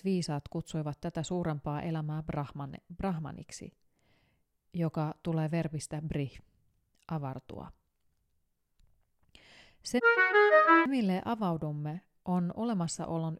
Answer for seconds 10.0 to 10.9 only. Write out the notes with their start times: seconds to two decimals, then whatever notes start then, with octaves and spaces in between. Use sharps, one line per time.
10.03 A#4
10.17 F#4
10.33 G#4
10.51 D#5
10.67 E4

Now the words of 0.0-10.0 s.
viisaat kutsuivat tätä suurempaa elämää brahman, brahmaniksi, joka tulee verbistä brih, avartua. Se,